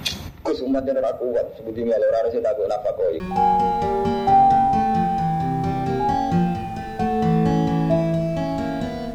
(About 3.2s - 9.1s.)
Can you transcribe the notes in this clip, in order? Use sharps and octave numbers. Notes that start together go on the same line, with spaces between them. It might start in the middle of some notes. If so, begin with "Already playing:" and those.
Already playing: F#3
G5
A#3 G#5
A#3
G3
A#3
C#3 G5
C#3
A3
F3
E3
C3
G3
A#3
G#5
C#4 G5
F3
A2
A3
A3 F#5
E3
C#4
E3
E4 E5
E4
C#4
A#3
B3